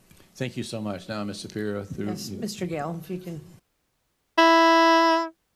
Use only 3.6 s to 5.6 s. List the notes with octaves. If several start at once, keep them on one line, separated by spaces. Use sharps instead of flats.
E4